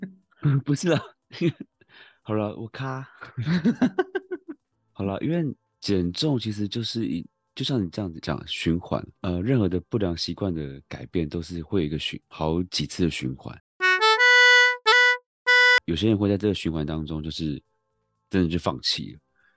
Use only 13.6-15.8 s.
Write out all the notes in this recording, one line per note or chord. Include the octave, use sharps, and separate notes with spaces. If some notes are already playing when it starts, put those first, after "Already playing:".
F#4
A4
B4
A4
B4
B4